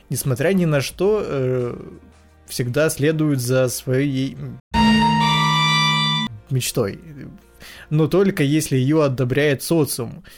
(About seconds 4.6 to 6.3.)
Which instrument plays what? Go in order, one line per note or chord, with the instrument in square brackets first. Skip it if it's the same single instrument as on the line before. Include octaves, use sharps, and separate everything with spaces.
[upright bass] D#3 A3 [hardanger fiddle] A#5
[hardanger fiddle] B5 D6